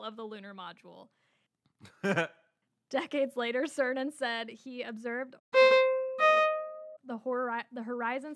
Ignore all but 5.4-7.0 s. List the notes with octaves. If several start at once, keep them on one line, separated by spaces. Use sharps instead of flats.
C5
D#5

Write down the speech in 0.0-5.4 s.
of the lunar module. Decades later, Cernan said he observed